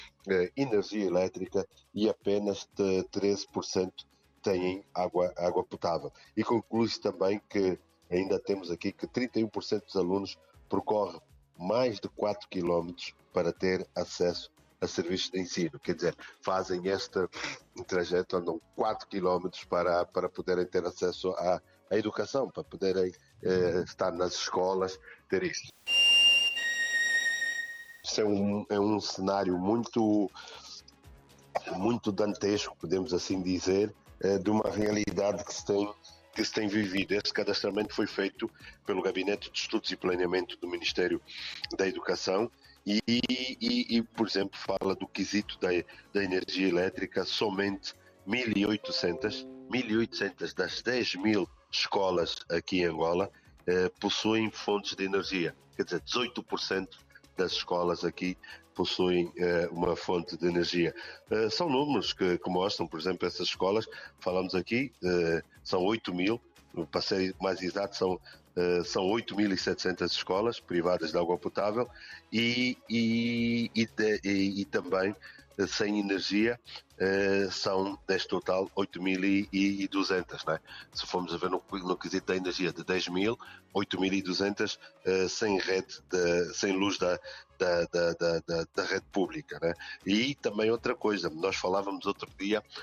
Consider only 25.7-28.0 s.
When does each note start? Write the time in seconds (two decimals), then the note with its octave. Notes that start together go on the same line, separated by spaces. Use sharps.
25.89 F7
26.59 A#6